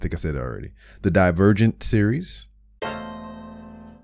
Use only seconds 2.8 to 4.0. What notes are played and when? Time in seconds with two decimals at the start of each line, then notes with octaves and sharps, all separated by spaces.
2.82 E1 A3 A4 C5 C#5 D#5 F5 G6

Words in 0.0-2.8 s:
think I said it already. The Divergent series,